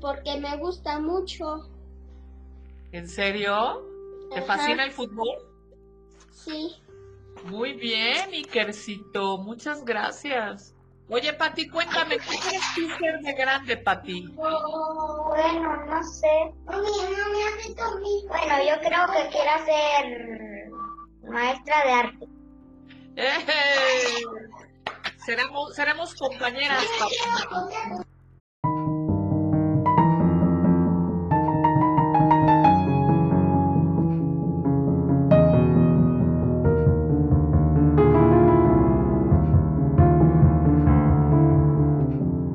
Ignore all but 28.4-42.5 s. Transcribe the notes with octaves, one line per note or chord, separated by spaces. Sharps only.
D#3 B5
D#3
G2
D#3
D#3
D#3
B5
E3 A#5
F2
F2
F2
F2
F2
D#3 A5
A#5
D#3
A#5
D#3
B5
D#3 A#5
G#5
D#3
A#5
D#3
A5
F#2 G#5
C#3
E3
F#2
F#2
E3
E3
C#3
F2
C#3
F2
C#3
E2 D#5
B2
E2
E2
E2
B2
D#2 A#4
D#2
D3
D#2
D#2
D3
A#2 G#4
E4
A#2
F4
A#2 E4
C2 E4
C2
C2
D#2
D#2
C#3
D#2 F4
E3
D#2
D3
D2
D2
D3 E4
D2
D3
C3
F2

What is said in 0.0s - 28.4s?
porque me gusta mucho. ¿En serio? ¿Te Ajá. fascina el fútbol? Sí. Muy bien, Ikercito. Muchas gracias. Oye, Pati, cuéntame, ¿qué quieres tú ser de grande, Pati? Bueno, no sé. Bueno, yo creo que quiero ser maestra de arte. ¡Eh! Seremos, seremos compañeras, Pati.